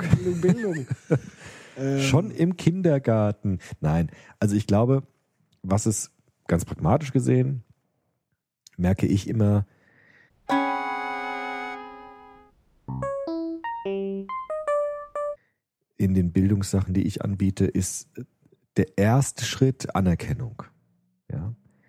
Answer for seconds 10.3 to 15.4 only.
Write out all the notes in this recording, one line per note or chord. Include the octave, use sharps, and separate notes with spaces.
C4 C#4 G#4 C#5 F#5 G5 B5
C2
C#5
E4
A#5
G3
C6
D#5
D5
D5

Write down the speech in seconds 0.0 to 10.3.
Bildung, Bildung. ähm, Schon im Kindergarten. Nein, also ich glaube, was es ganz pragmatisch gesehen, merke ich immer